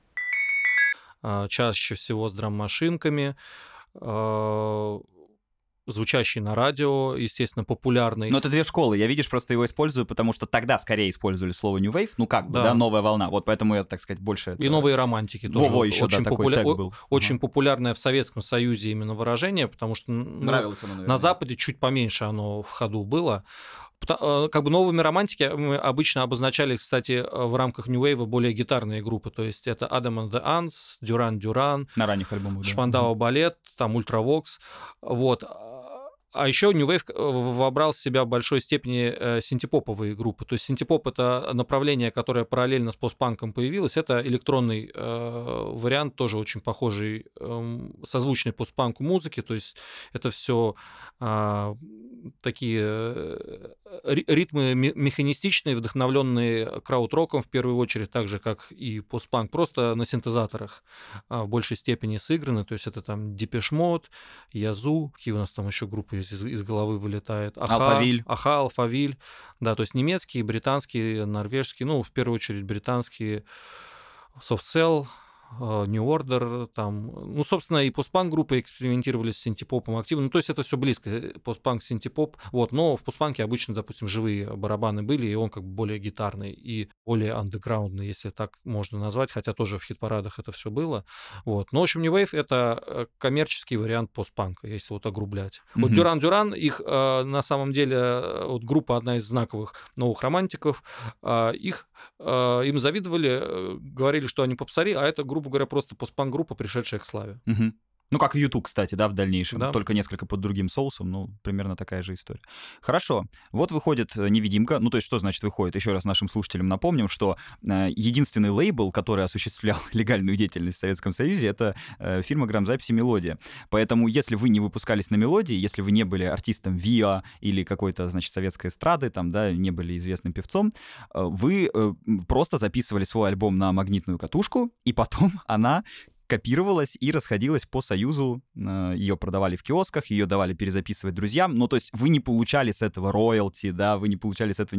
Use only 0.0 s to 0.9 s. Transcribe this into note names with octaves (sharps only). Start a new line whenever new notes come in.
B6
C#7
C#7
B6
G#6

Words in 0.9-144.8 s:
а, чаще всего с драм-машинками, а, звучащий на радио, естественно, популярный. Но это две школы. Я, видишь, просто его использую, потому что тогда скорее использовали слово New Wave, ну как бы, да, да новая волна. Вот поэтому я, так сказать, больше... И новые романтики тоже. Во, еще, очень да, популя... такой был. Очень угу. популярное в Советском Союзе именно выражение, потому что Нравилось оно, на Западе чуть поменьше оно в ходу было. Э, как бы новыми романтики мы обычно обозначали, кстати, в рамках New Wave более гитарные группы, то есть это Adam and the Ants, Duran Duran, на ранних альбомах, Spandau да. Ballet, там Ultravox, вот. А еще New Wave э, вобрал в себя в большой степени э, синтепоповые группы. То есть синтепоп— это направление, которое параллельно с постпанком появилось. Это электронный э, вариант, тоже очень похожий, э, созвучный постпанку музыки. То есть это все а, такие э, ритмы механистичные, вдохновленные крауд-роком в первую очередь, так же, как и постпанк, просто на синтезаторах э, в большей степени сыграны. То есть это там Depeche Mode, Язу, какие у нас там еще группы из, из головы вылетает. Аха, Алфавиль. Аха, Алфавиль. Да, то есть немецкие, британские, норвежские, ну, в первую очередь британские, Э, New Order, там, ну, собственно, и постпанк группы экспериментировали с синтепопом активно, ну, то есть это все близко, э, постпанк, синтепоп, вот, но в постпанке обычно, допустим, живые барабаны были, и он как бы более гитарный и более андеграундный, если так можно назвать, хотя тоже в хит-парадах это все было, вот, но, в общем, New Wave— это э, коммерческий вариант постпанка, если вот огрублять. Mm-hmm. Вот Дюран Дюран, их на самом деле, вот группа одна из знаковых новых романтиков, их, им завидовали, говорили, что они попсари, а это грубо говоря, просто постпанк-группа, пришедшая к славе. Угу. Ну, как и YouTube, кстати, да, в дальнейшем. Да. Только несколько под другим соусом, ну, примерно такая же история. Хорошо. Вот выходит э, «Невидимка». Ну, то есть что значит выходит? Еще раз нашим слушателям напомним, что э, единственный лейбл, который осуществлял легальную деятельность в Советском Союзе, это э, фирма грамзаписи «Мелодия». Поэтому, если вы не выпускались на «Мелодии», если вы не были артистом ВИА или какой-то, значит, советской эстрады, там, да, не были известным певцом, э, вы э, просто записывали свой альбом на магнитную катушку, и потом она копировалась и расходилась по Союзу. Э, ее продавали в киосках, ее давали перезаписывать друзьям. Ну, то есть вы не получали с этого роялти, да, вы не получали с этого